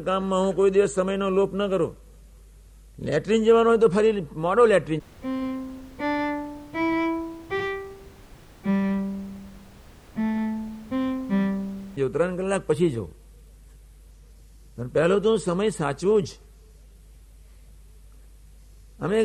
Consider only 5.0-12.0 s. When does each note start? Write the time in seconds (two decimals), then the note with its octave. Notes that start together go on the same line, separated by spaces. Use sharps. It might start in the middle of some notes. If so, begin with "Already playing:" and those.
5.23 C4
5.99 D4
6.75 E4
7.51 G4
8.64 G3
10.16 A3
10.92 C4
11.30 G3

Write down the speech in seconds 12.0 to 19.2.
જવું ત્રણ કલાક પછી જવું પણ પહેલો તો સમય સાચવું જ. અમે